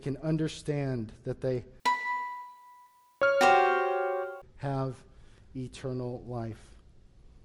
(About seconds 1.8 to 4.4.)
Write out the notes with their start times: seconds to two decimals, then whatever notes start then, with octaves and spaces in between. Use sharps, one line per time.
1.85 B5
3.21 C#5 F6
3.41 F#4 G4 C5